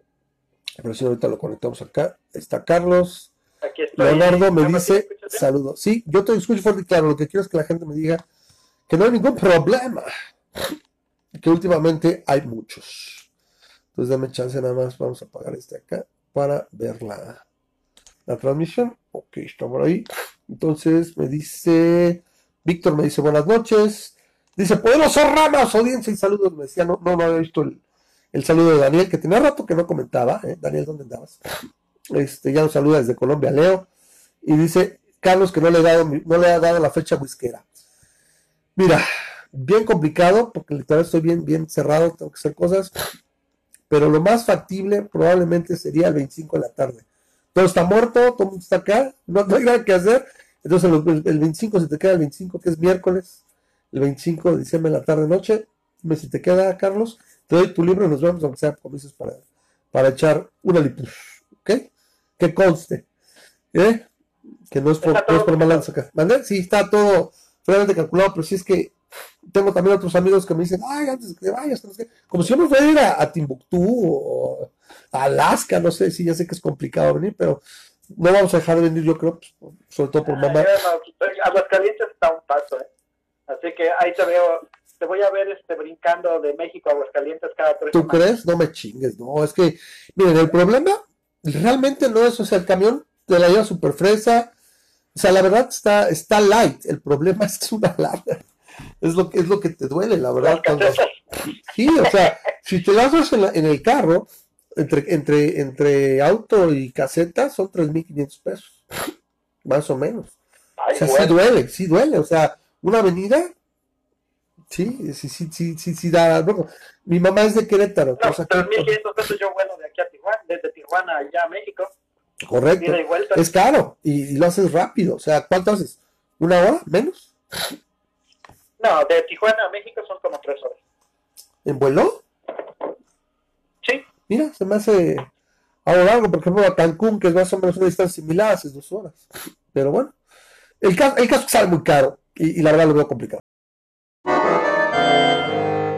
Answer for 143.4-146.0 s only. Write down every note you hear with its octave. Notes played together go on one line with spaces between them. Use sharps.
F2 F3 D4 D#4 F#4 B5
E3 F3 G3 A3 G#4 A4
D#4 D5
F2 D3 B3 F5 G6
G#2 D#3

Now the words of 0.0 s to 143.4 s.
Pero si ahorita lo conectamos acá. Está Carlos. Leonardo me dice, saludos. Sí, yo te escucho fuerte y claro. Lo que quiero es que la gente me diga que no hay ningún problema. Que últimamente hay muchos. Entonces dame chance nada más. Vamos a apagar este acá para ver la, la transmisión. Ok, está por ahí. Entonces me dice, Víctor me dice buenas noches. Dice, poderoso ramas, audiencia y saludos. Me decía, no, no, no había visto el, saludo de Daniel, que tenía rato que no comentaba. ¿eh? Daniel, ¿dónde andabas? Este, ya nos saluda desde Colombia, Leo. Y dice Carlos que no le, dado, no le ha dado la fecha whiskera. Mira, bien complicado, porque literal estoy bien, bien cerrado, tengo que hacer cosas. Pero lo más factible probablemente sería el 25 de la tarde. Todo está muerto, todo el mundo está acá, no, hay nada que hacer. Entonces el, 25, si te queda el 25, que es miércoles, el 25 de diciembre la tarde noche, dime si te queda, Carlos, te doy tu libro y nos vemos, aunque sea, como dices, para, para echar una limpia. ¿Ok? que conste, ¿eh? que no es por, no es por malanza acá. ¿Vale? Sí, está todo realmente calculado, pero si es que tengo también otros amigos que me dicen, ay, antes que vayas, como si yo me fuera a ir a, Timbuktu o a Alaska, no sé, sí, ya sé que es complicado venir, pero no vamos a dejar de venir, yo creo, pues, sobre todo por mamá. Aguascalientes está un paso, ¿eh? Así que ahí te veo, te voy a ver este brincando de México a Aguascalientes cada tres ¿Tú crees? No me chingues, no, es que, miren, el problema realmente no es, o sea, el camión te la lleva súper fresa, o sea, la verdad está, está light, el problema es que es una larga, es lo, es lo que te duele, la verdad. Sí, o sea, si te das en, en el carro, entre, entre, entre auto y caseta, son 3.500 pesos, más o menos. o sea, sí duele, sí duele, o sea, una avenida Sí, sí, sí, sí, sí, sí da. Bueno, mi mamá es de Querétaro. No, cosa 3.500 pesos yo vuelo de aquí a Tijuana, desde Tijuana allá a México. Correcto. Es caro y, lo haces rápido. O sea, ¿cuánto haces? ¿Una hora? ¿Menos? No, de Tijuana a México son como tres horas. ¿En vuelo? Sí. Mira, se me hace algo largo, por ejemplo, a Cancún, que es más o menos una distancia similar, hace dos horas. Pero bueno, el caso, el caso sale muy caro y, la verdad lo veo complicado.